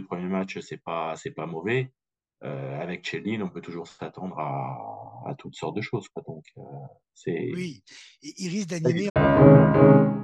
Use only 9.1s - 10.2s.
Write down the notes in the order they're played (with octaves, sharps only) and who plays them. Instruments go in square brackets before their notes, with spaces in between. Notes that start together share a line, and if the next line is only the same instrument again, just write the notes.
[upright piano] C#2
C3 D#3 G#3 C#4
C#2
C3 D#3 G#3 C#4